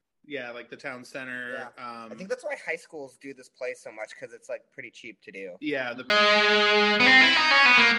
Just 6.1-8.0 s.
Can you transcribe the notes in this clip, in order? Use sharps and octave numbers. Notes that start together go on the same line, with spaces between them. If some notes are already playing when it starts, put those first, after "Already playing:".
Already playing: G#3
B3
C4
E4
D#4
C#4
B3
A#3